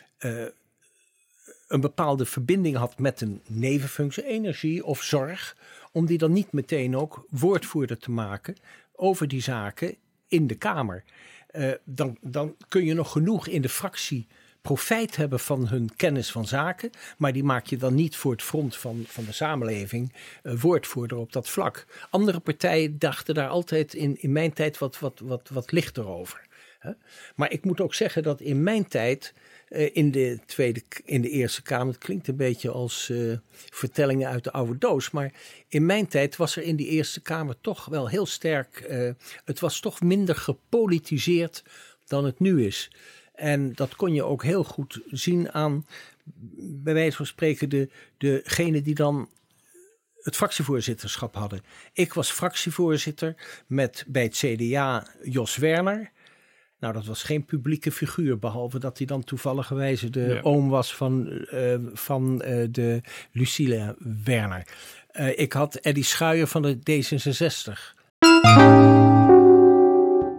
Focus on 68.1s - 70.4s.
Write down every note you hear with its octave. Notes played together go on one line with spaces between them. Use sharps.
E4 F6 E7
A2 F5 D#6 D7
C#4 D#4 G4
F#4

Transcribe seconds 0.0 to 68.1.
uh, een bepaalde verbinding had met een nevenfunctie, energie of zorg, om die dan niet meteen ook woordvoerder te maken over die zaken in de Kamer. Uh, dan, dan kun je nog genoeg in de fractie profijt hebben van hun kennis van zaken. Maar die maak je dan niet voor het front van, van de samenleving uh, woordvoerder op dat vlak. Andere partijen dachten daar altijd in, in mijn tijd wat, wat, wat, wat lichter over. Maar ik moet ook zeggen dat in mijn tijd uh, in, de tweede, in de Eerste Kamer, het klinkt een beetje als uh, vertellingen uit de oude doos, maar in mijn tijd was er in die Eerste Kamer toch wel heel sterk, uh, het was toch minder gepolitiseerd dan het nu is. En dat kon je ook heel goed zien aan, bij wijze van spreken, de, degene die dan het fractievoorzitterschap hadden. Ik was fractievoorzitter met bij het CDA Jos Werner. Nou, dat was geen publieke figuur, behalve dat hij dan toevalligerwijze de ja. oom was van, uh, van uh, de Lucille Werner. Uh, ik had Eddie Schuijer van de D66,